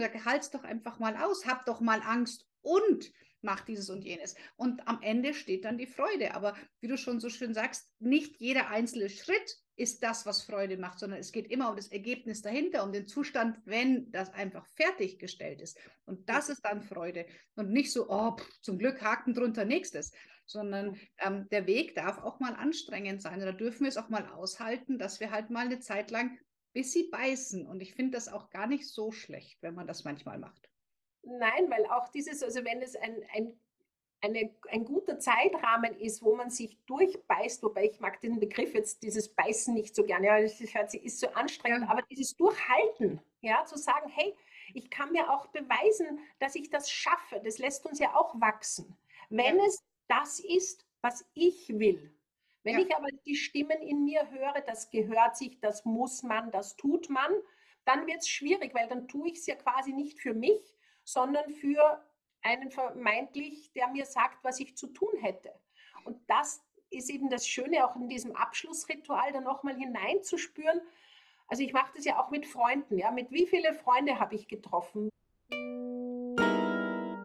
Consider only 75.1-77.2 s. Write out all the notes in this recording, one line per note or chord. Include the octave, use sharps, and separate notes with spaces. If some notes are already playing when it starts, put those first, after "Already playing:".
B3 D5
G3 A#3 D#4 E4 G#4 A#4 A#5 F6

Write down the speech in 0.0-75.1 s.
Sag, halt's doch einfach mal aus, hab doch mal Angst und mach dieses und jenes. Und am Ende steht dann die Freude. Aber wie du schon so schön sagst, nicht jeder einzelne Schritt ist das, was Freude macht, sondern es geht immer um das Ergebnis dahinter, um den Zustand, wenn das einfach fertiggestellt ist. Und das ist dann Freude. Und nicht so, oh, pff, zum Glück Haken drunter nächstes, sondern ähm, der Weg darf auch mal anstrengend sein. Und da dürfen wir es auch mal aushalten, dass wir halt mal eine Zeit lang bis sie beißen. Und ich finde das auch gar nicht so schlecht, wenn man das manchmal macht. Nein, weil auch dieses, also wenn es ein, ein eine, ein guter Zeitrahmen ist, wo man sich durchbeißt, wobei ich mag den Begriff jetzt, dieses Beißen nicht so gerne, ja, das ist so anstrengend, aber dieses Durchhalten, ja, zu sagen, hey, ich kann mir auch beweisen, dass ich das schaffe, das lässt uns ja auch wachsen. Wenn ja. es das ist, was ich will. Wenn ja. ich aber die Stimmen in mir höre, das gehört sich, das muss man, das tut man, dann wird es schwierig, weil dann tue ich es ja quasi nicht für mich, sondern für einen vermeintlich, der mir sagt, was ich zu tun hätte. Und das ist eben das Schöne, auch in diesem Abschlussritual da nochmal hineinzuspüren. Also ich mache das ja auch mit Freunden, ja. Mit wie viele Freunde habe ich getroffen?